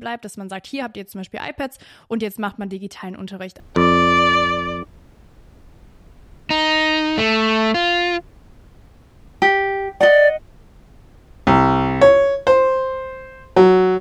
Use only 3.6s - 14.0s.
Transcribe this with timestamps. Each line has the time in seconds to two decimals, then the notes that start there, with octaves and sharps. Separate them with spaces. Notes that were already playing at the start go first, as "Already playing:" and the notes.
3.76 F2 D5
6.50 D#4
7.18 A3
7.74 F4
9.42 G4
10.01 D5 D#5 F#5
11.47 C2
12.01 C#5
12.47 C5
13.56 F#3